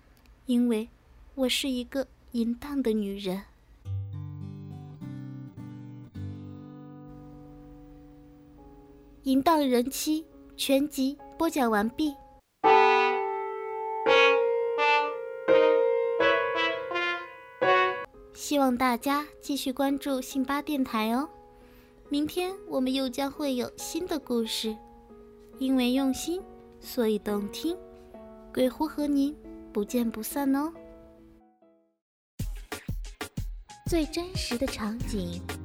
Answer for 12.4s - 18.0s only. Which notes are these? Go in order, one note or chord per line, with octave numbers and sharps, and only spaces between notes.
B3 G4 A4
C#4 A#4 C5
D4
D#4 A#4 C5
E4 B4 C#5
E4
F4
F#4 B4 C#5